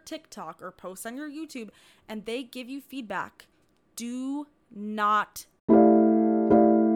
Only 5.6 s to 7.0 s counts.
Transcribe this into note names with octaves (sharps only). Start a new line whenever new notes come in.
A3 E4 G4 D5 F5
A3 E4 G4 D5 F5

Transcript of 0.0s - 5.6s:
TikTok or posts on your YouTube and they give you feedback, do not